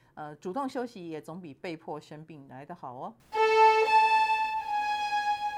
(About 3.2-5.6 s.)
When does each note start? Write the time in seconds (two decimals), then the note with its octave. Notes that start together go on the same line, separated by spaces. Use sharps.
3.37 A4
3.88 A5
4.63 G#5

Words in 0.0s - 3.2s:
呃，主动休息也总比被迫生病来得好哦。